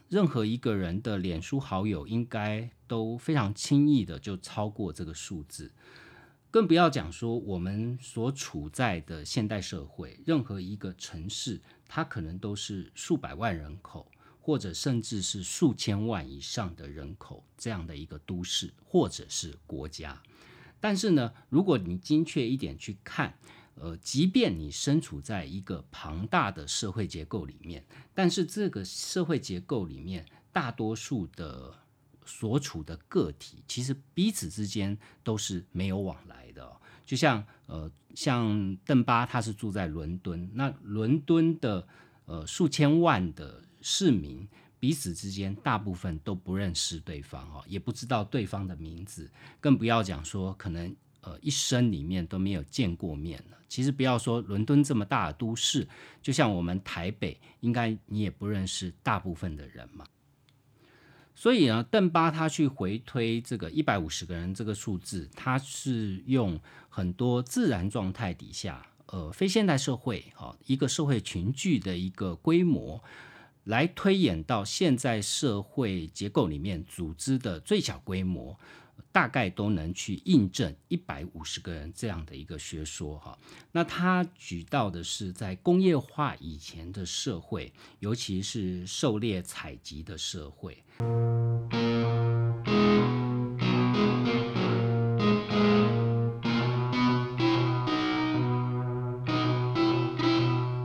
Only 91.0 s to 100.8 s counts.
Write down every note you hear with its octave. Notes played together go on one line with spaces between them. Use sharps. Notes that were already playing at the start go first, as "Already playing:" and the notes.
Already playing: A#2
A#2 A#3
B2 G#3
B2 F#3
G#3
A#3
A#2 F#3
G#3
A#2 G#3
B2 A#3
B3
B2 E4
D#4
B2
B2 D#4
E4
D#4
B2 E4